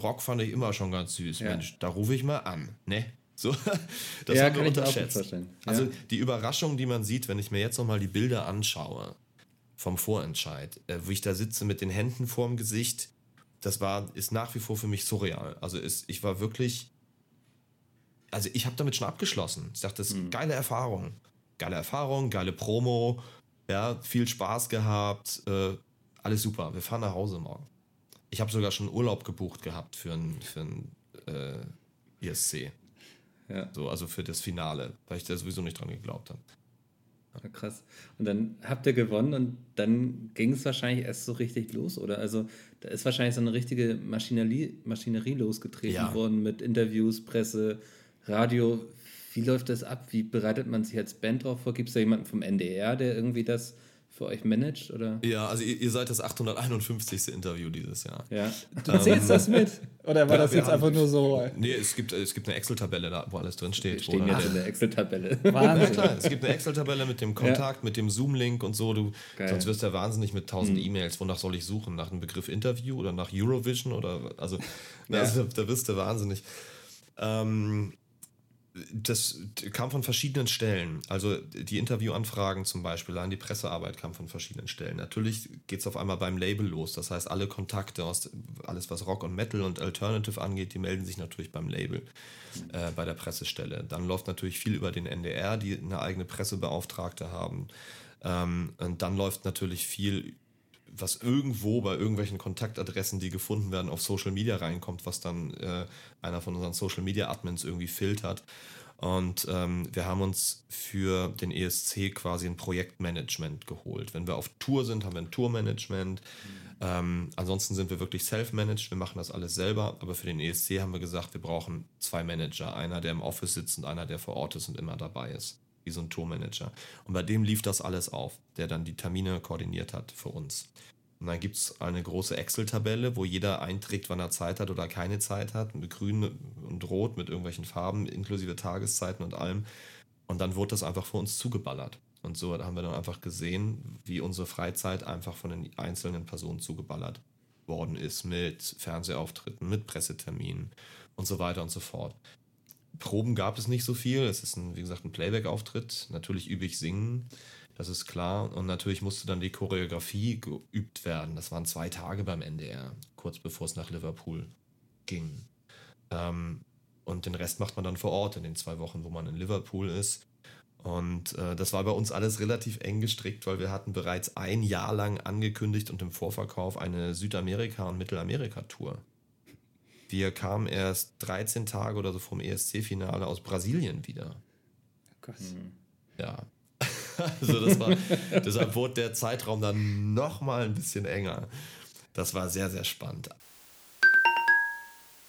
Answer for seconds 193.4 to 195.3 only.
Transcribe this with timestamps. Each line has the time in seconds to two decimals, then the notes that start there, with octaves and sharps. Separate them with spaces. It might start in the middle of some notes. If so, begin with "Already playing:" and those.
194.03 G6
194.14 G6
194.25 A#5
194.37 A#5
194.48 G#6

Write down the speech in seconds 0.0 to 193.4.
Rock fand ich immer schon ganz süß. Ja. Mensch, da rufe ich mal an, ne? So, das ja, haben wir unterschätzt. Also die Überraschung, die man sieht, wenn ich mir jetzt nochmal die Bilder anschaue, vom Vorentscheid, äh, wo ich da sitze mit den Händen vorm Gesicht. Das war, ist nach wie vor für mich surreal. Also ist, ich war wirklich, also ich habe damit schon abgeschlossen. Ich dachte, das ist mhm. geile Erfahrung. Geile Erfahrung, geile Promo, ja, viel Spaß gehabt, äh, alles super. Wir fahren nach Hause morgen. Ich habe sogar schon Urlaub gebucht gehabt für ein, für ein äh, ESC. Ja. So, also für das Finale, weil ich da sowieso nicht dran geglaubt habe. Ja, krass. Und dann habt ihr gewonnen und dann ging es wahrscheinlich erst so richtig los, oder? Also da ist wahrscheinlich so eine richtige Maschinerie, Maschinerie losgetreten ja. worden mit Interviews, Presse, Radio. Wie läuft das ab? Wie bereitet man sich als Band drauf vor? Gibt es da jemanden vom NDR, der irgendwie das für euch managt? Oder? Ja, also ihr, ihr seid das 851. Interview dieses Jahr. Ja. Du zählst das mit? Oder war ja, das jetzt haben, einfach nur so? Nee, es gibt, es gibt eine Excel-Tabelle, da, wo alles drin steht. Stehen jetzt in der Excel-Tabelle. Wahnsinn. Ja, klar, es gibt eine Excel-Tabelle mit dem Kontakt, ja. mit dem Zoom-Link und so. Du, sonst wirst du ja wahnsinnig mit tausend mhm. E-Mails. Wonach soll ich suchen? Nach einem Begriff Interview oder nach Eurovision? Oder, also, ja. also da wirst du wahnsinnig. Ähm, das kam von verschiedenen Stellen. Also die Interviewanfragen zum Beispiel, an die Pressearbeit kam von verschiedenen Stellen. Natürlich geht es auf einmal beim Label los. Das heißt, alle Kontakte aus alles, was Rock und Metal und Alternative angeht, die melden sich natürlich beim Label, äh, bei der Pressestelle. Dann läuft natürlich viel über den NDR, die eine eigene Pressebeauftragte haben. Ähm, und dann läuft natürlich viel was irgendwo bei irgendwelchen Kontaktadressen, die gefunden werden, auf Social Media reinkommt, was dann äh, einer von unseren Social Media Admins irgendwie filtert. Und ähm, wir haben uns für den ESC quasi ein Projektmanagement geholt. Wenn wir auf Tour sind, haben wir ein Tourmanagement. Mhm. Ähm, ansonsten sind wir wirklich self-managed, wir machen das alles selber. Aber für den ESC haben wir gesagt, wir brauchen zwei Manager. Einer, der im Office sitzt und einer, der vor Ort ist und immer dabei ist. Wie so ein Tourmanager. Und bei dem lief das alles auf, der dann die Termine koordiniert hat für uns. Und dann gibt es eine große Excel-Tabelle, wo jeder einträgt, wann er Zeit hat oder keine Zeit hat, mit grün und rot, mit irgendwelchen Farben, inklusive Tageszeiten und allem. Und dann wurde das einfach für uns zugeballert. Und so haben wir dann einfach gesehen, wie unsere Freizeit einfach von den einzelnen Personen zugeballert worden ist, mit Fernsehauftritten, mit Presseterminen und so weiter und so fort. Proben gab es nicht so viel. Es ist, ein, wie gesagt, ein Playback-Auftritt. Natürlich übe ich singen. Das ist klar. Und natürlich musste dann die Choreografie geübt werden. Das waren zwei Tage beim NDR, kurz bevor es nach Liverpool ging. Ähm, und den Rest macht man dann vor Ort in den zwei Wochen, wo man in Liverpool ist. Und äh, das war bei uns alles relativ eng gestrickt, weil wir hatten bereits ein Jahr lang angekündigt und im Vorverkauf eine Südamerika- und Mittelamerika-Tour. Wir kamen erst 13 Tage oder so vom ESC-Finale aus Brasilien wieder. Gott. Ja, also das war, deshalb wurde der Zeitraum dann noch mal ein bisschen enger. Das war sehr, sehr spannend.